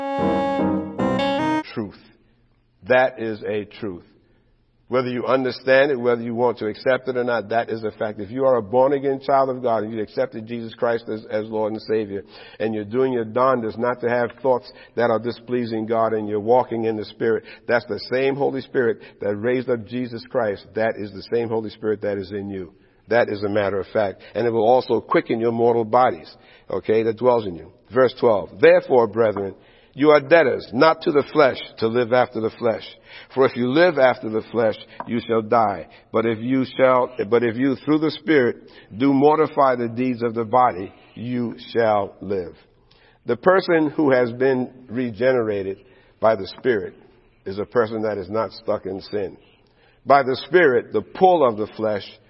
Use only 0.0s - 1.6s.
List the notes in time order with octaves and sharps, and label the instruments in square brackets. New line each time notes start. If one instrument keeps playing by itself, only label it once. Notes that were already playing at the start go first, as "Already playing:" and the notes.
Already playing: [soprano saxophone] C#4
[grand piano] D#2 D#3 G3 C4 E4
F#2 D#3 G3 C4 D#4
[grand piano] C2 B2 G3 B3 E4 [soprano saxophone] C4
[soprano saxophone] C#4
[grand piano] C3 D#3 [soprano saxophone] D#4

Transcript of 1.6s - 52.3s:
truth. That is a truth. Whether you understand it, whether you want to accept it or not, that is a fact. If you are a born again child of God and you accepted Jesus Christ as, as Lord and Savior, and you're doing your darndest not to have thoughts that are displeasing God and you're walking in the Spirit, that's the same Holy Spirit that raised up Jesus Christ. That is the same Holy Spirit that is in you. That is a matter of fact. And it will also quicken your mortal bodies, okay, that dwells in you. Verse 12. Therefore, brethren, you are debtors, not to the flesh, to live after the flesh. For if you live after the flesh, you shall die. But if you shall, but if you through the Spirit do mortify the deeds of the body, you shall live. The person who has been regenerated by the Spirit is a person that is not stuck in sin. By the Spirit, the pull of the flesh